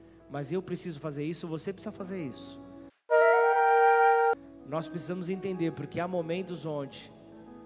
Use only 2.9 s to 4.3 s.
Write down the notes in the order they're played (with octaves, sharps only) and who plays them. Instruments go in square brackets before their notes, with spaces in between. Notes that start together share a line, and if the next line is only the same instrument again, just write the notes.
[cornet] A#4 [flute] D#5
[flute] E5
F#5
G5
[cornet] A#4